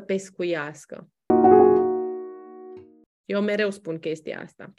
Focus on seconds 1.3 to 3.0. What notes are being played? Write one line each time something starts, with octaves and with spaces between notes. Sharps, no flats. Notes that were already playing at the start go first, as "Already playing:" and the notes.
Already playing: A#3 D#4 F4 F#4
F#4
G#4
F#4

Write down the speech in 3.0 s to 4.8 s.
Eu mereu spun chestia asta.